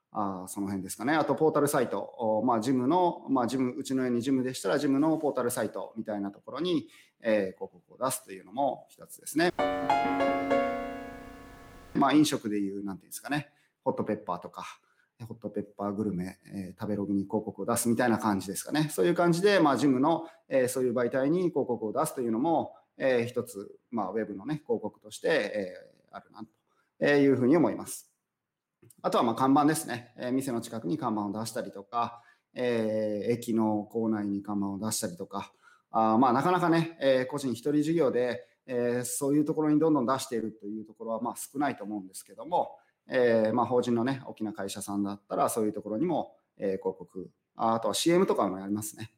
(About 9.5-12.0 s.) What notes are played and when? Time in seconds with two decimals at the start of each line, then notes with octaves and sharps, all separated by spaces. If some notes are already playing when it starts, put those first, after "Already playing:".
9.59 F#2 D5 F#5
9.82 C#3
9.90 F5 G#5
10.05 F#2
10.20 C#5 F5
10.28 F#2
10.50 B3 C#5 F5